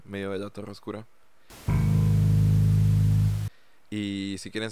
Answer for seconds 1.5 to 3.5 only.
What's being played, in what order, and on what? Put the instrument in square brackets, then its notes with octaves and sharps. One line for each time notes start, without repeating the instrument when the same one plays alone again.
[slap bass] G#1 C3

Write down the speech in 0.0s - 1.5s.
medio de la Torre Oscura.